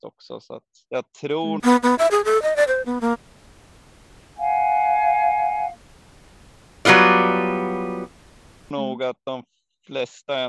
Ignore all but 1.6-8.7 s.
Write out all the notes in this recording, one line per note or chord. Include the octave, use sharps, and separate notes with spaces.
B3
B3
E5
G#4
A4
D#5
D5
C5
B3
A#3
F5 F#5 G#5
F#3 G3 B3 F4 D5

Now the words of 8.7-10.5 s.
nog att de flesta är